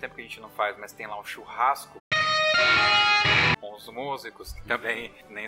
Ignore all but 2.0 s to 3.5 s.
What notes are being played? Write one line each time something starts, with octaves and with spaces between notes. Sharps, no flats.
D#5
F#4 F5
G#4
D#2 B2